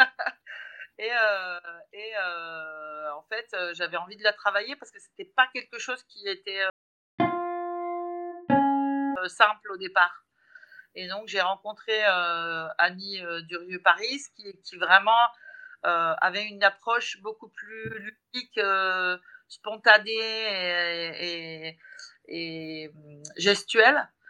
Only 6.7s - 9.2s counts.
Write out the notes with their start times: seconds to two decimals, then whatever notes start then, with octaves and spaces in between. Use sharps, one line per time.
7.20 F4
8.50 C#4